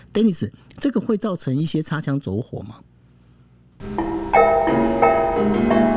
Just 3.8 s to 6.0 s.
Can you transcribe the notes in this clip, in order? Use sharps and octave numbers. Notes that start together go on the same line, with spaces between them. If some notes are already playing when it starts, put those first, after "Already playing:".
Already playing: G#2 C3
E4
A#4 E5 G5 A#5
A#2 C#3 E4
A#4 E5 G5 A#5
G#2 C3 A#4
A#2
G#2
A#2 E5 A#5 C#6